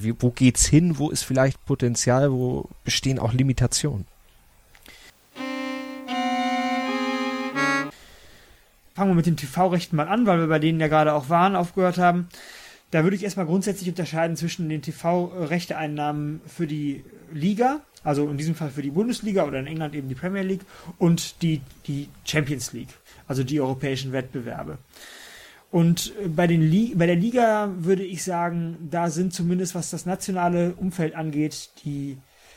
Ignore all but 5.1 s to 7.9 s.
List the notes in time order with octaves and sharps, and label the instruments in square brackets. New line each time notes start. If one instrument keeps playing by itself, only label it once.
[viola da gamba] C4 D4
[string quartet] B3 F#5 [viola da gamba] C4
[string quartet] B3 G#4
[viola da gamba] D3 [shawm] C#4 [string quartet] G#4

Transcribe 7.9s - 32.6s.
Fangen wir mit den TV-Rechten mal an, weil wir bei denen ja gerade auch waren, aufgehört haben. Da würde ich erstmal grundsätzlich unterscheiden zwischen den TV-Rechteeinnahmen für die Liga, also in diesem Fall für die Bundesliga oder in England eben die Premier League und die, die Champions League, also die europäischen Wettbewerbe. Und bei, den bei der Liga würde ich sagen, da sind zumindest was das nationale Umfeld angeht, die